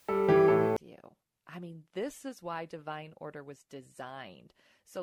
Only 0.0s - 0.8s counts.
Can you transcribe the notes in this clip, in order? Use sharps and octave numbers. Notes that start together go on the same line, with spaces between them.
G3 A4
E3 G4
A2 A4